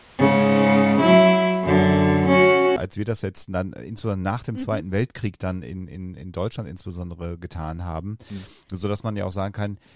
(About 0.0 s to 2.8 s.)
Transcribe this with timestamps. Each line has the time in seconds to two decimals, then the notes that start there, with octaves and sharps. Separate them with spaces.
0.18 G#2 C#3
1.00 F#3 E4
1.63 F#2 D3
2.27 C#4 F#4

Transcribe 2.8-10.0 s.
als wir das jetzt dann, insbesondere nach dem mhm. Zweiten Weltkrieg dann in, in, in Deutschland insbesondere getan haben. Mhm. So dass man ja auch sagen kann,